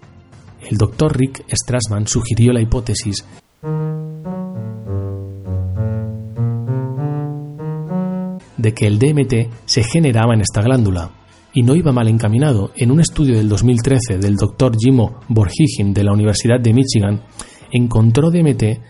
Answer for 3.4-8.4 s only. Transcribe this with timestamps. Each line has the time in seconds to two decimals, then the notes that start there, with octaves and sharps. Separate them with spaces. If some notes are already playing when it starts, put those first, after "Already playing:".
3.64 D#3
4.24 F#3
4.55 A2
4.86 G2
5.45 F#2
5.76 A2
6.36 A#2
6.67 C3
6.97 D3
7.58 D#3
7.87 F#3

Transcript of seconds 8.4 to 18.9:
de que el DMT se generaba en esta glándula, y no iba mal encaminado. En un estudio del 2013 del doctor Jimo Borjigin de la Universidad de Michigan, encontró DMT